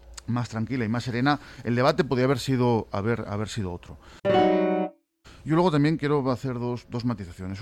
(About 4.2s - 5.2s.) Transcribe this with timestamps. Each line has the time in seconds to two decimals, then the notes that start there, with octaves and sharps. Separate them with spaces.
4.25 G3
4.29 F#3
4.34 F#4
4.38 D#4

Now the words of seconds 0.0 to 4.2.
más tranquila y más serena, el debate podría haber sido, haber, haber sido otro.